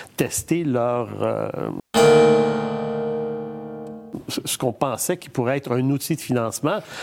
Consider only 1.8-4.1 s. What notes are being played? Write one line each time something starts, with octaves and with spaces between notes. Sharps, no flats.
D2 A#2 D#3 G5